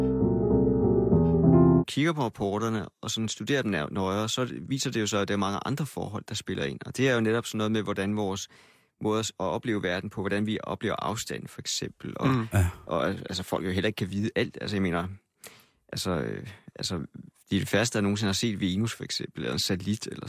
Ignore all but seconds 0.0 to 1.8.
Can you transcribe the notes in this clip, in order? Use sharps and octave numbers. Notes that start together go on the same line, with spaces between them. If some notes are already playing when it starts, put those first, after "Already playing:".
Already playing: C2 A4
A#2 F#3
G#4
C2 A4
A4
A#2 F#3 G4
G4
E2 G#4
G4
C3 E3
F4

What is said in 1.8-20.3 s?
kigger på rapporterne og sådan studerer dem nær- nøjere, så viser det jo så, at der er mange andre forhold, der spiller ind. Og det er jo netop sådan noget med, hvordan vores måde at opleve verden på, hvordan vi oplever afstand for eksempel, og, Mm. Ja. og altså folk jo heller ikke kan vide alt. Altså jeg mener, altså, øh, altså de er det færreste, der nogensinde har set Venus for eksempel, eller en satellit eller